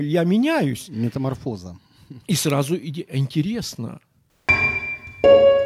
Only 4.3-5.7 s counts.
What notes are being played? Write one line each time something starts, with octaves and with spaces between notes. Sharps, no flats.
D7
C#5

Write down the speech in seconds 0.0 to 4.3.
Я меняюсь. Метаморфоза. И сразу иди- интересно,